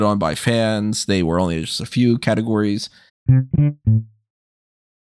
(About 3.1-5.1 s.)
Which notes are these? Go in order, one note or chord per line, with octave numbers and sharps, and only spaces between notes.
C3
F3
D3
A2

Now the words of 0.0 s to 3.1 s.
on by fans. They were only just a few categories,